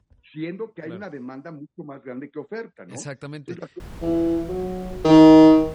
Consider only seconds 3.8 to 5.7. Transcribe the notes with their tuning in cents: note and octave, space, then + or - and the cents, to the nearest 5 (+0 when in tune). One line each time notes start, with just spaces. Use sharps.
E3 +20
F#3 -10
D#3 +25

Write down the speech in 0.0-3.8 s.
siendo que hay claro. una demanda mucho más grande que oferta, ¿no? Exactamente.